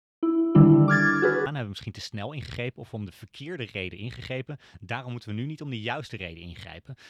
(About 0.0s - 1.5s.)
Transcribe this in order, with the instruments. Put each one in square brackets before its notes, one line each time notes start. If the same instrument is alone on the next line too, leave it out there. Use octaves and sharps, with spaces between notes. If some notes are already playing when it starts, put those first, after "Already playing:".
[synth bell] E4
D3 D#3 G3 D4 E4
D6 F6 G#6 A6
F#4 G#4 B4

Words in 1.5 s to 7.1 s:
Hebben we misschien te snel ingegrepen of om de verkeerde reden ingegrepen. Daarom moeten we nu niet om de juiste reden ingrijpen.